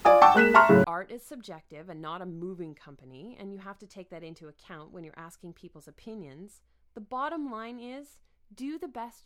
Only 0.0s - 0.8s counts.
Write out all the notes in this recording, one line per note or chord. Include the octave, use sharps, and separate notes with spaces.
F4 D5 G#5 D#6
F#5 G5 A5 C#6 D6 E6
G#3 A#3 F#6 B6 E7
E5 A5 A#5 C6 C#6 F6
F#2 A2 C#3